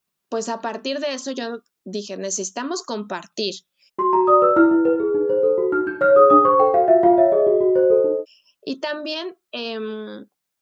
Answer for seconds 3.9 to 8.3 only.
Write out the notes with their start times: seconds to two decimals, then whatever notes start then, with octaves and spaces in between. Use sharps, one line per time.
3.98 F#4 C6
4.13 F#4 A#5
4.27 D5 D#6
4.42 B4 E6
4.56 E4 F6
4.71 E4
4.85 B4
5.00 G#4
5.14 D#4
5.29 C5
5.43 A4
5.58 F#4
5.72 D#4 F6
5.87 D#4 G6
6.01 C#5 F6
6.16 G#4 D#6
6.30 D4 D#6
6.45 C5 C#6
6.60 A4 G5
6.74 F#4 F5
6.88 F4 E5
7.03 F4 F5
7.18 C#5 E5
7.32 G#4 D#5
7.46 F#4
7.61 F#4
7.75 C5
7.90 A4
8.04 D#4